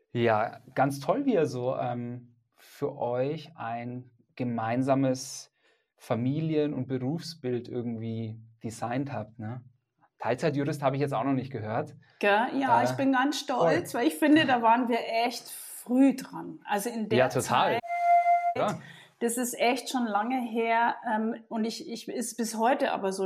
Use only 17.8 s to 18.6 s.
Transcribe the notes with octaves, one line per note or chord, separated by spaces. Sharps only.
F5